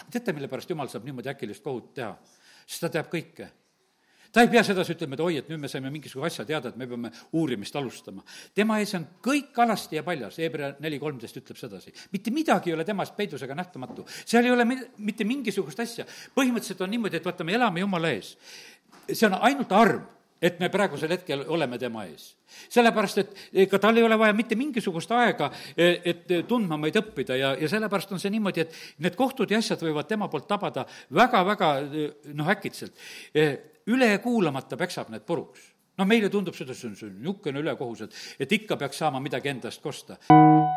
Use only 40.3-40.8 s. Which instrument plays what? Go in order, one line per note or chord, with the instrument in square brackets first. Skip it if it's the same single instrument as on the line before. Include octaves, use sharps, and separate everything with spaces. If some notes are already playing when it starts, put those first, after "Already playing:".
Already playing: [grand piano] D#3 F#5 B5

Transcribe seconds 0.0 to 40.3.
teate, mille pärast jumal saab niimoodi äkilist kohut teha? sest ta teab kõike ta ei pea sedasi ütlema, et oi, et nüüd me saime mingisuguse asja teada, et me peame uurimist alustama. tema ees on kõik alasti ja paljas, Hebra neli kolmteist ütleb sedasi. mitte midagi ei ole temast peidus ega nähtamatu. seal ei ole mitte mingisugust asja. põhimõtteliselt on niimoodi, et vaata, me elame Jumala ees. see on ainult arm et me praegusel hetkel oleme tema ees. sellepärast, et ega tal ei ole vaja mitte mingisugust aega, e, et tundma meid õppida ja, ja sellepärast on see niimoodi, et need kohtud ja asjad võivad tema poolt tabada väga-väga noh, äkitselt e, üle kuulamata peksab need puruks noh, meile tundub seda, see on, see on niisugune ülekohus, et, et ikka peaks saama midagi enda eest kosta.